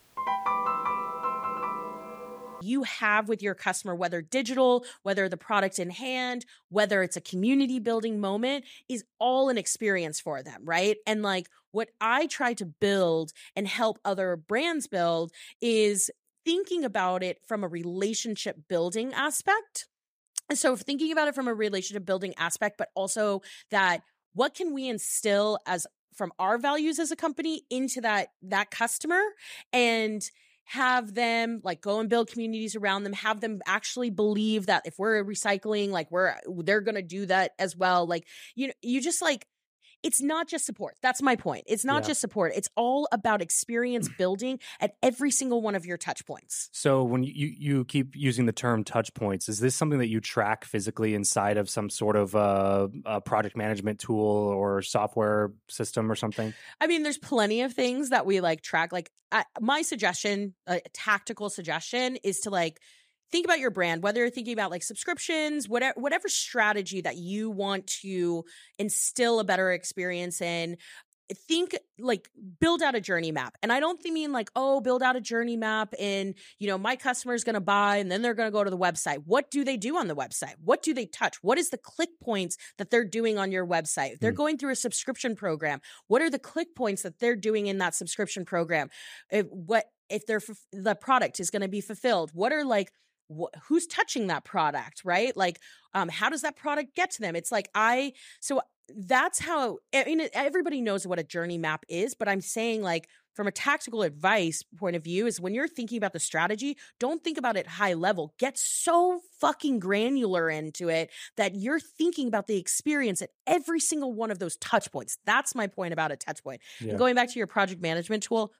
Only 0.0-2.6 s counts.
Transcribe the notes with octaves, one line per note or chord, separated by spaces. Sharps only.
C6
G5 B5
B5 D6
C6 E6
B5 D6
C6 E6
C6 E6
E6
B5 D6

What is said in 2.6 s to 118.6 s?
you have with your customer, whether digital, whether the product in hand, whether it's a community building moment is all an experience for them, right? And like what I try to build and help other brands build is thinking about it from a relationship building aspect. And so thinking about it from a relationship building aspect, but also that what can we instill as from our values as a company into that that customer and have them like go and build communities around them have them actually believe that if we're recycling like we're they're going to do that as well like you know you just like it's not just support. That's my point. It's not Yeah. just support. It's all about experience building at every single one of your touch points. So when you, you keep using the term touch points, is this something that you track physically inside of some sort of uh, uh, project management tool or software system or something? I mean, there's plenty of things that we like track. Like uh, my suggestion, a tactical suggestion is to like think about your brand, whether you're thinking about like subscriptions, whatever, whatever strategy that you want to instill a better experience in. Think like build out a journey map. And I don't mean like, oh, build out a journey map and, you know, my customer is going to buy and then they're going to go to the website. What do they do on the website? What do they touch? What is the click points that they're doing on your website? If they're Hmm. going through a subscription program. What are the click points that they're doing in that subscription program? If, what if their f- the product is going to be fulfilled? What are like wh- who's touching that product, right? Like, um, how does that product get to them? It's like I so that's how I mean everybody knows what a journey map is, but I'm saying like from a tactical advice point of view is when you're thinking about the strategy, don't think about it high level. Get so fucking granular into it that you're thinking about the experience at every single one of those touch points. That's my point about a touch point. Yeah. And going back to your project management tool,